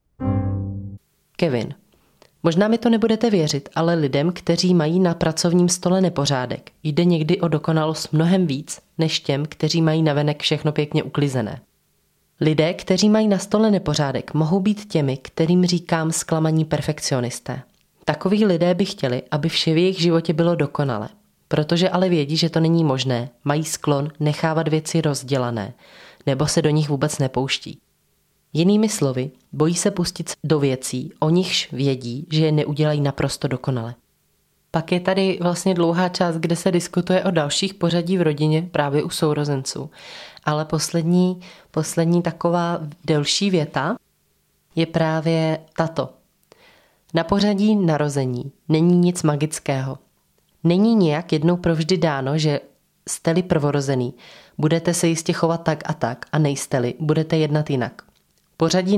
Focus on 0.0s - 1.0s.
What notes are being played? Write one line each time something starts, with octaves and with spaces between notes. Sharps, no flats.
A1 G2 C4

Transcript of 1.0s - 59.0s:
Kevin. Možná mi to nebudete věřit, ale lidem, kteří mají na pracovním stole nepořádek, jde někdy o dokonalost mnohem víc, než těm, kteří mají navenek všechno pěkně uklizené. Lidé, kteří mají na stole nepořádek, mohou být těmi, kterým říkám zklamaní perfekcionisté. Takoví lidé by chtěli, aby vše v jejich životě bylo dokonale. Protože ale vědí, že to není možné, mají sklon nechávat věci rozdělané, nebo se do nich vůbec nepouští. Jinými slovy, bojí se pustit do věcí, o nichž vědí, že je neudělají naprosto dokonale. Pak je tady vlastně dlouhá část, kde se diskutuje o dalších pořadí v rodině právě u sourozenců. Ale poslední, poslední taková delší věta je právě tato. Na pořadí narození není nic magického. Není nijak jednou provždy dáno, že jste-li prvorozený, budete se jistě chovat tak a tak a nejste-li, budete jednat jinak. Pořadí